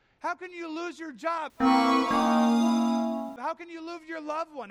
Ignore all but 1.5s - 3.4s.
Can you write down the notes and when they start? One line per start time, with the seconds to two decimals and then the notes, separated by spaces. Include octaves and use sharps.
1.60 A#3 C4 E4 B4 C#6
2.11 D#3 A#3 C#4 F5 D#6
2.61 E4